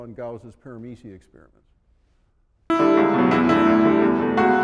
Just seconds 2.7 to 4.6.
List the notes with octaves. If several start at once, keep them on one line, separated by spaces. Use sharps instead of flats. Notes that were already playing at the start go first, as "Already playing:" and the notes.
Already playing: E4
D3 G3
C#2
B2 F#3
E2 E4
D3 A3 E4
D2
D3 G3
E2
B2 A3
C#2 F#4